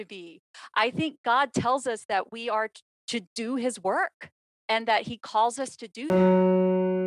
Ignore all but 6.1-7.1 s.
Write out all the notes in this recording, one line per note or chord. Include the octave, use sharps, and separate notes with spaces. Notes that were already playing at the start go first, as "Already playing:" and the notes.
Already playing: F#3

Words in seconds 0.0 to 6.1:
be. I think God tells us that we are to do his work and that he calls us to do